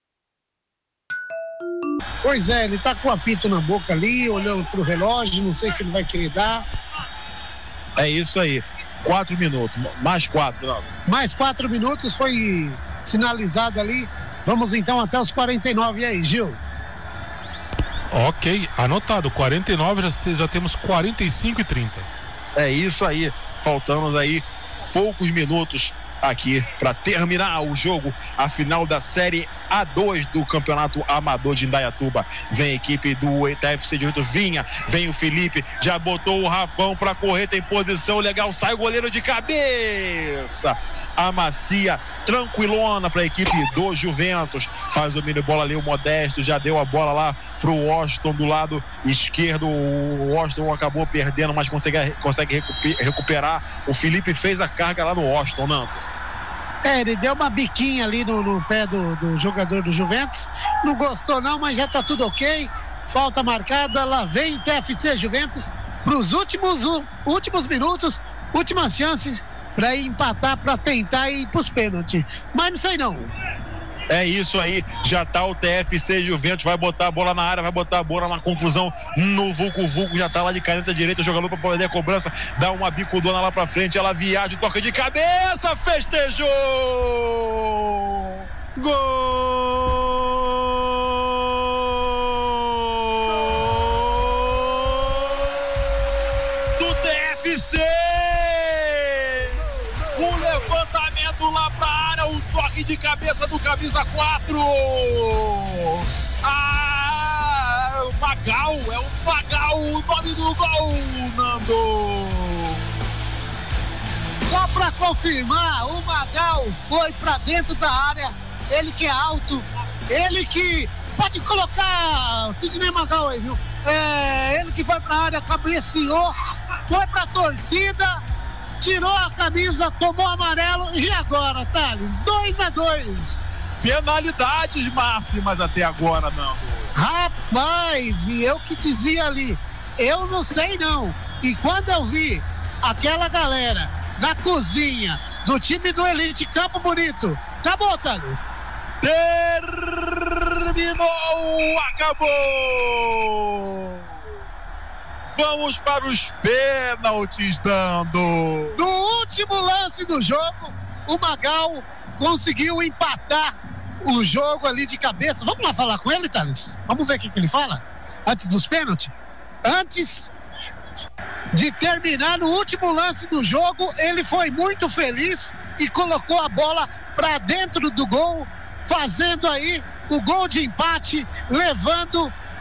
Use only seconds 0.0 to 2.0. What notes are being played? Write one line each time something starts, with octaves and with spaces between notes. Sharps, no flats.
F#6
E5
F4
D4